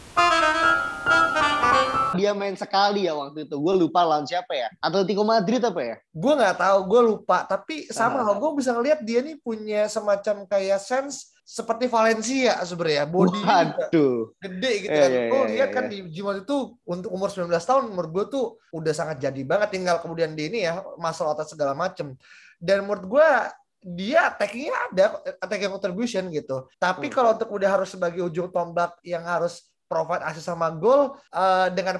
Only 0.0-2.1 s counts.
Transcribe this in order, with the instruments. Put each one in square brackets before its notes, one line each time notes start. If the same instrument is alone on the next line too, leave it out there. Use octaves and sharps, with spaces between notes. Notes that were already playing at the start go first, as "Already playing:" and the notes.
[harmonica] F4 [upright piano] D#6
[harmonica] E4
D#4
E4
[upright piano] F6
F6
[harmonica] E4 [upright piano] E6
[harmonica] D#4
[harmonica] D4 [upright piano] D6
[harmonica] B3 [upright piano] D6
[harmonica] C4 [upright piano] C#6
[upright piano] E6